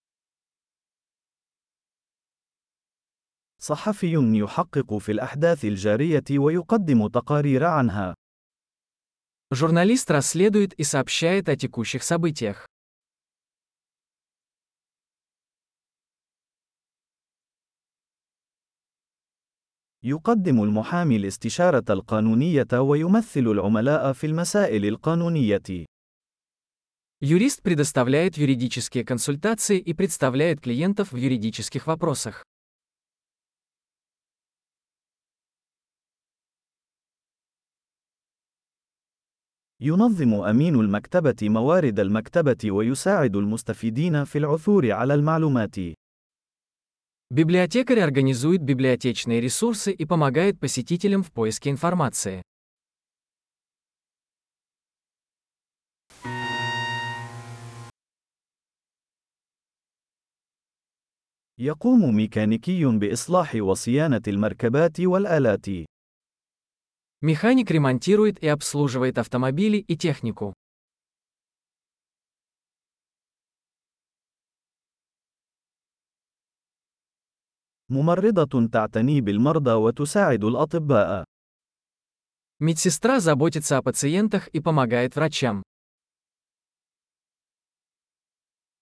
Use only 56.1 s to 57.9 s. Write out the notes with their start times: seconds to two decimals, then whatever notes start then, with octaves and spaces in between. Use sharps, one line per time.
56.24 B2 A#5
56.42 A#2
56.52 B2
56.58 A#2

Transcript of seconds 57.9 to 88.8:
يقوم ميكانيكي بإصلاح وصيانة المركبات والآلات. Механик ремонтирует и обслуживает автомобили и технику. ممرضة تعتني بالمرضى وتساعد الأطباء. Медсестра заботится о пациентах и помогает врачам.